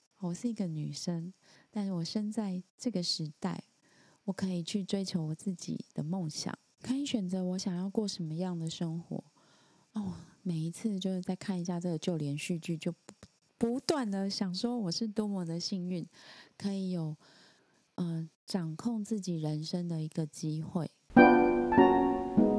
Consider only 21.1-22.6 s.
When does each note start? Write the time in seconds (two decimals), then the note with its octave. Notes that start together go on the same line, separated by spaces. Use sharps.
21.17 B3 D4 F4 G5
21.72 A5
21.77 A#3 C#4 F#4 A#5
22.37 G#3 B3 D#4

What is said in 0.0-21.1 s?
我是一个女生，但是我生在这个时代，我可以去追求我自己的梦想，可以选择我想要过什么样的生活。哦，每一次就是在看一下这个旧连续剧，就不断的想说我是多么的幸运，可以有嗯掌控自己人生的一个机会。